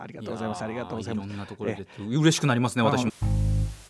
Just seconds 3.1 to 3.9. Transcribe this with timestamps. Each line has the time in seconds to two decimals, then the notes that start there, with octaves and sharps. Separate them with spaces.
3.22 G#1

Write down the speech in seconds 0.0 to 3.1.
ありがとうございます。ありがとうございます。いろんなところで嬉しくなりますね私も。